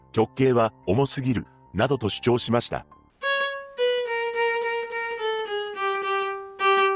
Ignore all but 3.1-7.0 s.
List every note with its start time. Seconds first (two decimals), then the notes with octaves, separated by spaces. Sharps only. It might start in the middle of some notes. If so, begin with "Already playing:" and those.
3.23 C#5
3.78 B4
4.07 A#4
4.35 A#4
4.63 A#4
4.91 A#4
5.20 A4
5.47 G#4
5.76 G4
6.03 G4
6.60 G4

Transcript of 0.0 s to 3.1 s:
極刑は重すぎる、などと主張しました。